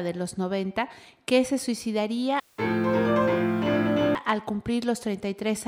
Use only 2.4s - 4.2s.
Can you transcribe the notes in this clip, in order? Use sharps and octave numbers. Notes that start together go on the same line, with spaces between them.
A2 F3 A4
C5
A2 F3 A#4
D5
C5
A2 F3 F4
A2 F3 D4
E4
D4
A2 F3 D4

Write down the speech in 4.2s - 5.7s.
al cumplir los 33